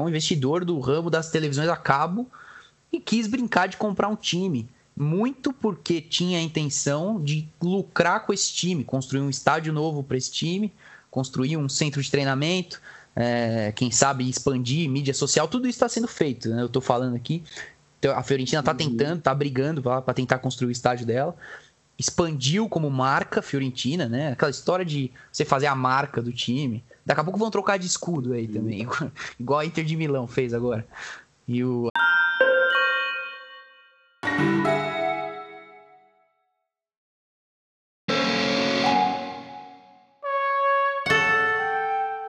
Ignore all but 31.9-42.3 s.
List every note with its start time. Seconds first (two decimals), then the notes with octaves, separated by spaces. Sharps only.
31.95 A#5 F6 G6
32.41 C5
32.70 C#6 A#6 F#7
34.23 F#1 D4 A#6
34.38 D3 G3 E4
34.65 G#4 E5 F#5
38.09 A#3 C#4 A4 C5 C#5
38.58 F#4
38.82 C#5 F#5 G#5
40.24 C#5
41.06 A4 F#5
41.59 G5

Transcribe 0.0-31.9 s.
um investidor do ramo das televisões a cabo e quis brincar de comprar um time. Muito porque tinha a intenção de lucrar com esse time, construir um estádio novo para esse time, construir um centro de treinamento, é, quem sabe expandir mídia social, tudo isso está sendo feito. Né? Eu estou falando aqui. Então, a Fiorentina está tentando, está brigando para tentar construir o estádio dela. Expandiu como marca Fiorentina, né? Aquela história de você fazer a marca do time. Daqui a pouco vão trocar de escudo aí também, igual a Inter de Milão fez agora e o,